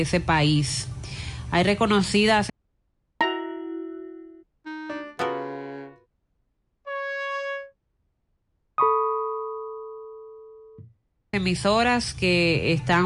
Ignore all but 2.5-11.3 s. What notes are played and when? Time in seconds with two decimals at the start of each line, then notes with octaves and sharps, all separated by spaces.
3.21 E4 F#4 A#5
4.66 D#4
4.90 D4
5.19 C#3 B3 F4 F#4 A4 A#4 B5
6.87 C#5
8.78 A4 B5 C#6 D#6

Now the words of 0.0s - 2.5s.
ese país. Hay reconocidas